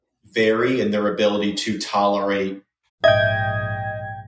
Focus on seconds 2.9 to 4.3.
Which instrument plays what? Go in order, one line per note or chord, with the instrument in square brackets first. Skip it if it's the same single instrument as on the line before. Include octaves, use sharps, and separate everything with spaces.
[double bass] A#1 G#2 [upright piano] D#5 [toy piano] E5 [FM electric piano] G5 G#6